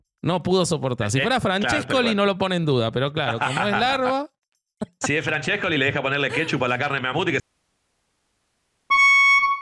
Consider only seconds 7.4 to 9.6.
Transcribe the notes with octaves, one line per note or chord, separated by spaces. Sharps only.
C#6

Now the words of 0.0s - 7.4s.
no pudo soportar. Si Eh, fuera Francescoli, no lo pone en duda, pero claro, como es larva, Si es Francesco y le deja ponerle ketchup a la carne de mamut y que